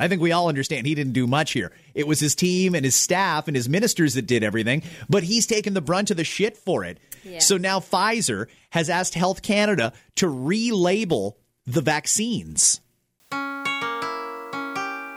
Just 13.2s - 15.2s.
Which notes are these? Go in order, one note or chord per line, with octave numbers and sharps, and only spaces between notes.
C#4
C#5
A#3
E4
C#4
G4